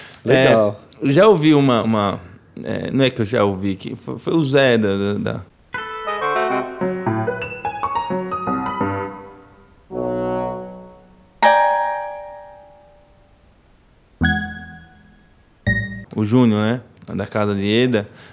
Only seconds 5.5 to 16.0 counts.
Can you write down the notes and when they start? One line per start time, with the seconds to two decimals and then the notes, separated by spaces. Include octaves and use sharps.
5.74 A4 B4
6.07 G#3 D#5
6.21 D3 C5 C#6
6.35 A3 F#4
6.50 C3 G#3 C4
6.81 F#3
7.06 A2
7.27 B4
7.42 E7
7.65 G#5
7.83 C#6
7.95 A#5
8.10 F#3
8.32 D#6
8.47 C2
8.66 B5
8.80 G2
9.91 B1 F#3
11.42 D5 G5 G#5 A#5
14.21 E2 G#3 F#5 G#6
15.67 A#1 A2 G3 A#6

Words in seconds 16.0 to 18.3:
o Júnior, né? Da casa de Eda